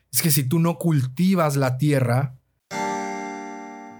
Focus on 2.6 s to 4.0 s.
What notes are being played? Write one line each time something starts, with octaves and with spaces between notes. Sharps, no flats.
G3 A#3 D4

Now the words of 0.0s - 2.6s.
es que si tú no cultivas la tierra,